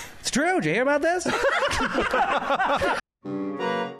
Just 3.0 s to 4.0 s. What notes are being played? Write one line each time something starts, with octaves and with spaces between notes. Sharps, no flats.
G2 C#3
F#3 A#3 B4 A#5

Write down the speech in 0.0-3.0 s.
It's true. Did you hear about this?